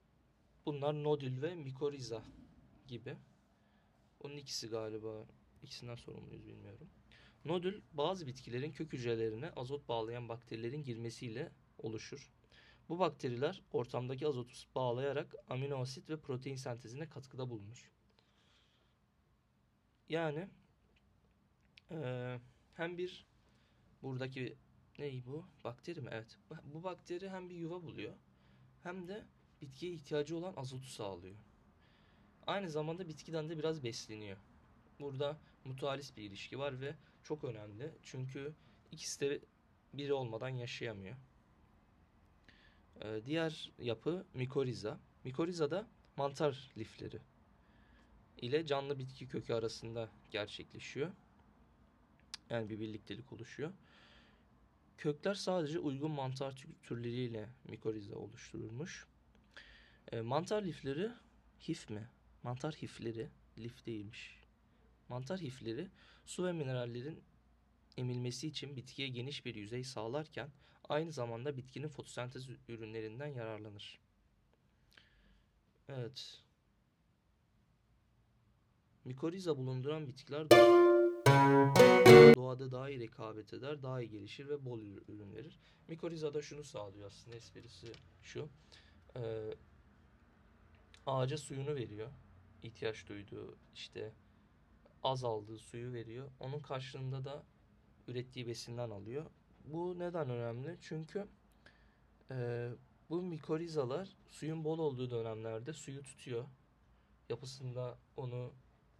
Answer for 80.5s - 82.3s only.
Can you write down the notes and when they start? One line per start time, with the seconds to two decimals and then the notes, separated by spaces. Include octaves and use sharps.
80.51 F4 D5
81.26 C#3
81.76 F#3 B3
82.06 D3 A#3 F#4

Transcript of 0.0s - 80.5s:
Bunlar nodül ve mikoriza gibi. Onun ikisi galiba. İkisinden sorumluyuz bilmiyorum. Nodül bazı bitkilerin kök hücrelerine azot bağlayan bakterilerin girmesiyle oluşur. Bu bakteriler ortamdaki azotu bağlayarak amino asit ve protein sentezine katkıda bulunur. Yani e, hem bir buradaki ney bu? Bakteri mi? Evet. Bu bakteri hem bir yuva buluyor hem de bitkiye ihtiyacı olan azotu sağlıyor. Aynı zamanda bitkiden de biraz besleniyor. Burada mutualist bir ilişki var ve çok önemli. Çünkü ikisi de biri olmadan yaşayamıyor. Ee, diğer yapı mikoriza. Mikoriza da mantar lifleri ile canlı bitki kökü arasında gerçekleşiyor. Yani bir birliktelik oluşuyor. Kökler sadece uygun mantar türleriyle mikoriza oluşturulmuş. E, mantar lifleri hif mi? Mantar hifleri lif değilmiş. Mantar hifleri su ve minerallerin emilmesi için bitkiye geniş bir yüzey sağlarken aynı zamanda bitkinin fotosentez ürünlerinden yararlanır. Evet. Mikoriza bulunduran bitkiler